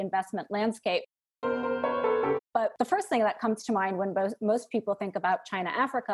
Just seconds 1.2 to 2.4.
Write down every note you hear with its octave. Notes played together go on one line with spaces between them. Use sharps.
E2 B2 A#4 C5
A#4 C5
B4 C#5
A4 B4
C#3 G4 A4